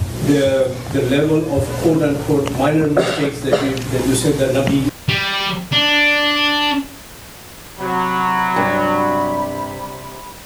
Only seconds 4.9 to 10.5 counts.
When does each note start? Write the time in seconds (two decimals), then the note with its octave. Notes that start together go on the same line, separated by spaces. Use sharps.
5.09 G3
5.72 D4
7.79 C3 F#3 B5
8.56 G2